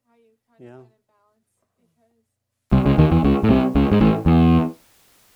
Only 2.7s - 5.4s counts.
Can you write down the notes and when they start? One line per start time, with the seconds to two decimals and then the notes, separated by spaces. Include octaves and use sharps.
2.72 C2 C3
2.86 C#2 C#3
2.98 D#2 D#3
3.11 E2 E3
3.24 C#2 C#3
3.43 A2
3.49 C2 C3
3.75 C#2 C#3
3.92 G#2
4.00 A1 A2
4.26 E2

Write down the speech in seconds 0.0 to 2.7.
How you kind Yeah. of find a balance because